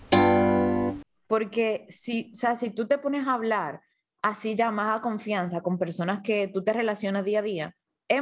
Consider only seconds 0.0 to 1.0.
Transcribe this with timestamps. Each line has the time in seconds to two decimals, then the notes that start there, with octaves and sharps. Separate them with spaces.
0.12 G2 B3 F4 G5